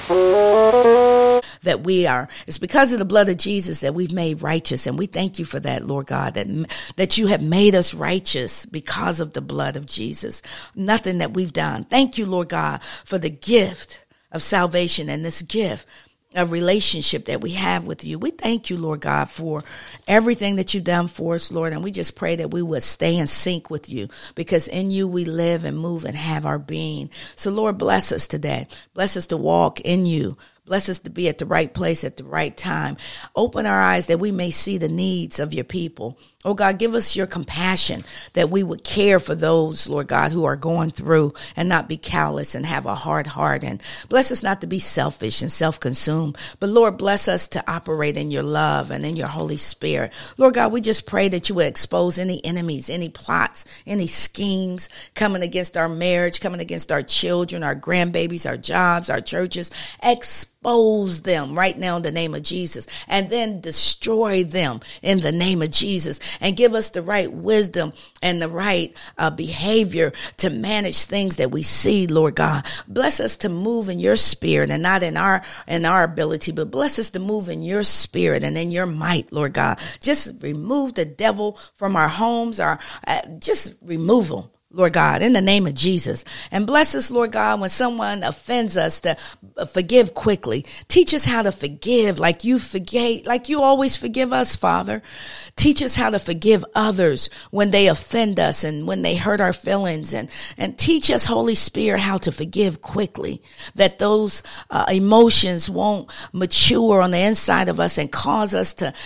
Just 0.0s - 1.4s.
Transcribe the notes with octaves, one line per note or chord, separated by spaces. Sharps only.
F3
F#3
G#3
A3
B3
A#3
B3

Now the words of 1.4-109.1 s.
that we are. It's because of the blood of Jesus that we've made righteous. And we thank you for that, Lord God, that, that you have made us righteous because of the blood of Jesus. Nothing that we've done. Thank you, Lord God, for the gift of salvation and this gift a relationship that we have with you. We thank you, Lord God, for everything that you've done for us, Lord. And we just pray that we would stay in sync with you because in you we live and move and have our being. So Lord, bless us today. Bless us to walk in you. Bless us to be at the right place at the right time. Open our eyes that we may see the needs of your people. Oh God, give us your compassion that we would care for those, Lord God, who are going through and not be callous and have a hard heart. And bless us not to be selfish and self-consumed, but Lord, bless us to operate in your love and in your Holy Spirit. Lord God, we just pray that you would expose any enemies, any plots, any schemes coming against our marriage, coming against our children, our grandbabies, our jobs, our churches. Expose expose them right now in the name of Jesus and then destroy them in the name of Jesus and give us the right wisdom and the right uh, behavior to manage things that we see, Lord God. Bless us to move in your spirit and not in our, in our ability, but bless us to move in your spirit and in your might, Lord God. Just remove the devil from our homes, or uh, just remove them Lord God, in the name of Jesus. And bless us, Lord God, when someone offends us to forgive quickly. Teach us how to forgive like you forgave, like you always forgive us, Father. Teach us how to forgive others when they offend us and when they hurt our feelings and, and teach us, Holy Spirit, how to forgive quickly that those uh, emotions won't mature on the inside of us and cause us to